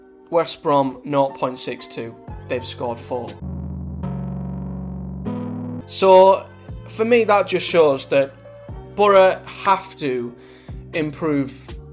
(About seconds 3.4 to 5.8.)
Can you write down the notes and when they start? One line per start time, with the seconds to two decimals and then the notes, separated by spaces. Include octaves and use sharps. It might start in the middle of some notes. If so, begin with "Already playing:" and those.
Already playing: D#2 C#3 F#3
4.03 C#2 C#3 F#3
5.26 G#2 E3 G#3 B3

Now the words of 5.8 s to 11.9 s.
So for me, that just shows that Boro have to improve